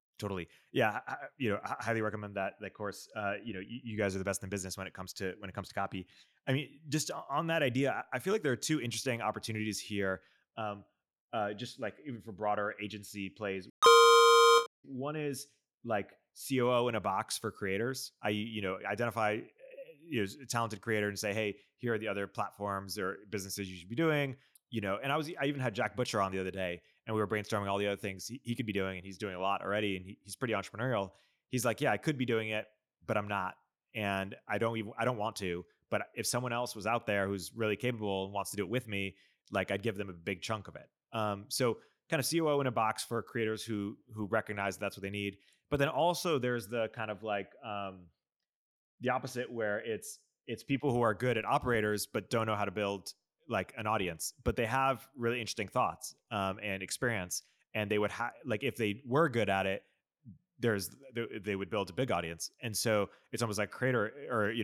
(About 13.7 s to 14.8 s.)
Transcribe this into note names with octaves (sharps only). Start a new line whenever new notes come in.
A#4 C6 D#6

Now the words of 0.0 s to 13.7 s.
Totally. Yeah I, you know I highly recommend that that course. Uh, you know you, you, guys are the best in business when it comes to when it comes to copy. I mean just on that idea i feel like there are two interesting opportunities here um, uh, just like even for broader agency plays.